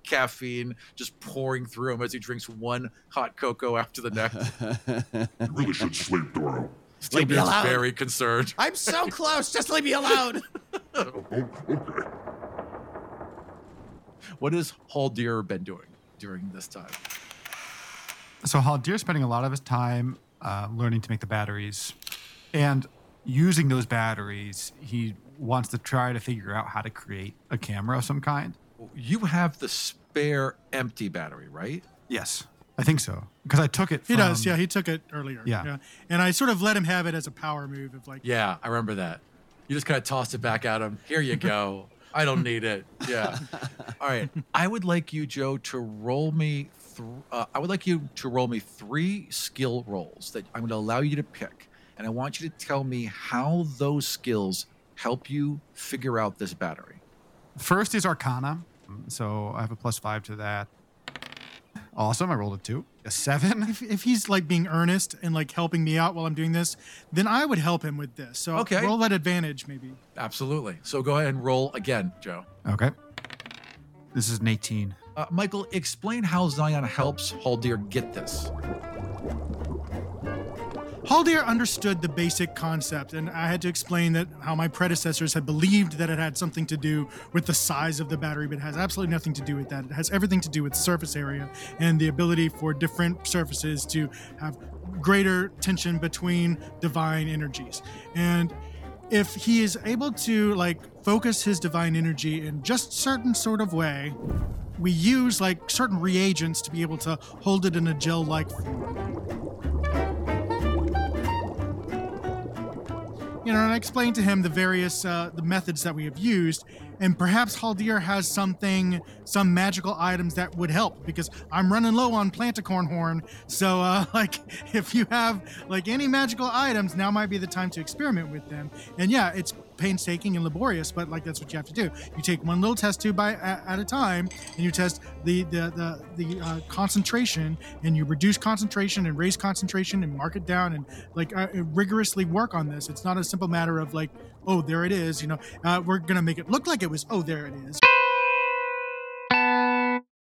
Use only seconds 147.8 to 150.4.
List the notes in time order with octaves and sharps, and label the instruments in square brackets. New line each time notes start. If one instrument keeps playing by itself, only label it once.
[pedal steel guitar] B4 C5
B3 A5